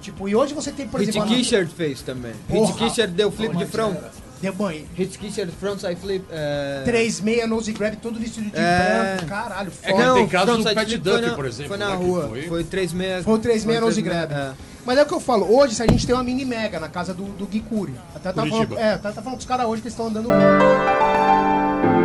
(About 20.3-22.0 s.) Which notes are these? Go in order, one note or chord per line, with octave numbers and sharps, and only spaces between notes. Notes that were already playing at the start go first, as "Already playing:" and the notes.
Already playing: D3 G3 D4 E5
D5
C5
G5
A5
A5
G5
A2 F3 C4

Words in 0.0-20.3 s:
Tipo, e hoje você tem, por Hit exemplo. a- Kisher fez também. Hit Kisher deu flip de front. Deu banho. Hit Kisher frontside flip. É... 3-6, nose grab, todo vestido de É. branco, caralho, É foda. que Não, tem casos do Pat foi na- por exemplo, Foi na né, rua. foi- Foi 3-6. Foi o 3-6 nose grab. É. Mas é o que eu falo, hoje se a gente tem uma mini mega na casa do, do Gui Curi. Até tá falando, é, até tá falando com os caras hoje que eles estão andando